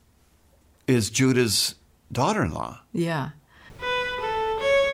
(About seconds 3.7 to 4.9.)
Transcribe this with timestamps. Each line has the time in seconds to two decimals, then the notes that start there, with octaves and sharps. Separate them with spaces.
3.81 B4
4.20 A4
4.59 C#5